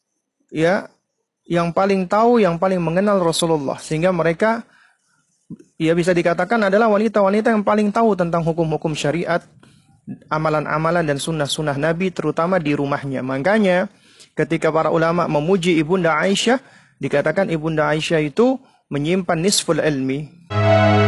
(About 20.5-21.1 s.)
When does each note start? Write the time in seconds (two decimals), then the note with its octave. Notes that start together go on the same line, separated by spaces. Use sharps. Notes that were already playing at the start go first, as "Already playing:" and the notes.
Already playing: G#2 G#3 E5
20.62 F#5